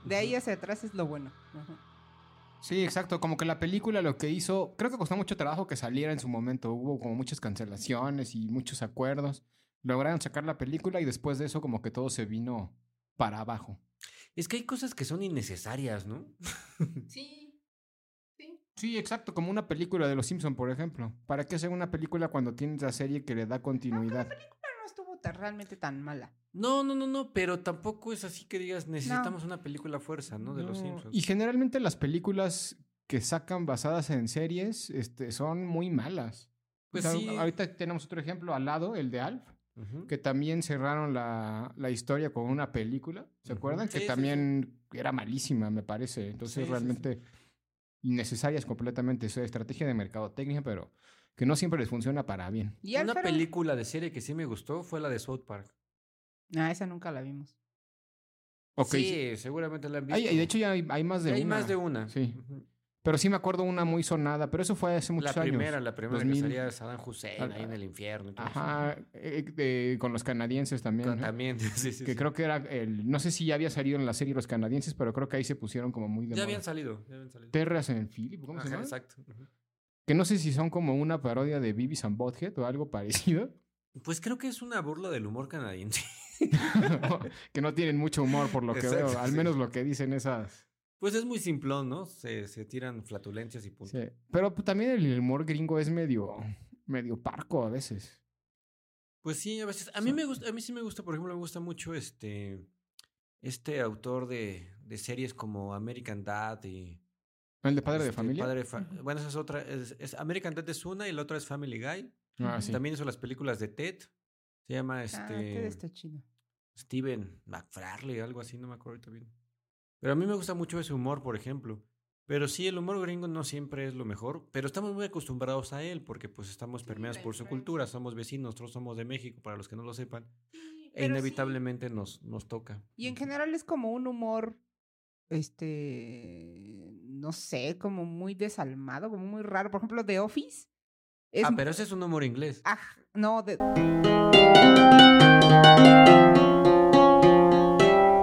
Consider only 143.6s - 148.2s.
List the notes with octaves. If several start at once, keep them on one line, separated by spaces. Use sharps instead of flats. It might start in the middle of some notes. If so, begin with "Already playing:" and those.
Already playing: G#3 C4
E3
G#3
G3 F5
F#5
C4
G5
C4
F#5
D#3 G5
G5
D#3
F#5
C4
F5
F3 E5
C#4
F3
C#4
F3
C#4
G3 E5